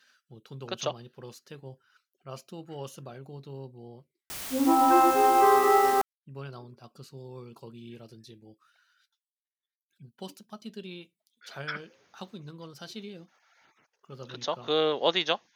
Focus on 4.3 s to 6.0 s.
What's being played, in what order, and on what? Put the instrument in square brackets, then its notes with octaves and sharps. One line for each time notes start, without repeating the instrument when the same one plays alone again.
[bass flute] C4
C#4
[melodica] C4 [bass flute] E4
[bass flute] F4 [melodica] C5
[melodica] C4 [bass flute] G#4
[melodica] G4 [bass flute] G#4
[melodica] C4